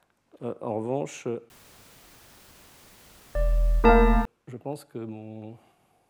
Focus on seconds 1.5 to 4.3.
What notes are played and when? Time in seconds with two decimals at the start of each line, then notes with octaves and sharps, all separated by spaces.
3.35 E1 D5
3.84 E1 A3 A#3 A#4 F5 A5